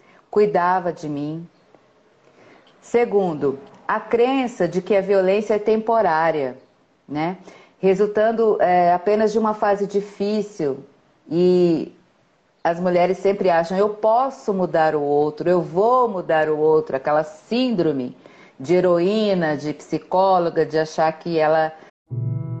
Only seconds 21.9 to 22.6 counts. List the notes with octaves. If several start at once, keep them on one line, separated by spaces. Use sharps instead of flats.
A#2 C#3 E3
B2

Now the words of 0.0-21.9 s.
cuidava de mim. Segundo, a crença de que a violência é temporária, né? resultando é, apenas de uma fase difícil e as mulheres sempre acham eu posso mudar o outro, eu vou mudar o outro, aquela síndrome de heroína, de psicóloga, de achar que ela